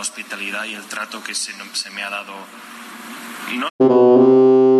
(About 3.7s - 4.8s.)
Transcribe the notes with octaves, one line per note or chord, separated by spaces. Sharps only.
C3
B2
C3